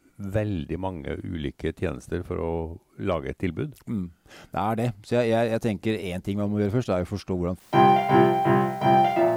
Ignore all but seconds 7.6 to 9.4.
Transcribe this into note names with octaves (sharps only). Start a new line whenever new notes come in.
C2 C3 F3 G5
G5
F5
C2 C3 F3 G5
C2 C3 F3
C2 C3 F3 G5
G5
F5
A#2 F3 E5